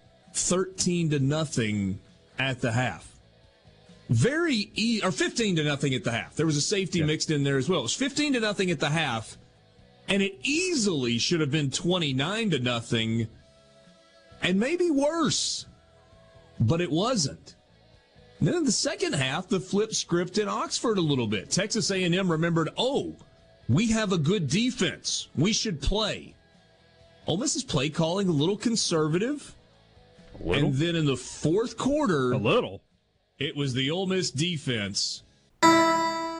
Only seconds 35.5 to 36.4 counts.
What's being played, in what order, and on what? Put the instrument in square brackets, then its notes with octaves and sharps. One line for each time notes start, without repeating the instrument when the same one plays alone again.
[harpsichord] E4